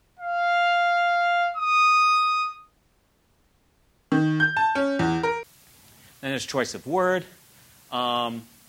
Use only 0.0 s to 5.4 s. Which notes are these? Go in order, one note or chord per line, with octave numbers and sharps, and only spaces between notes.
F5
D#6
D#3
G6
A5
C#4
E2
A#4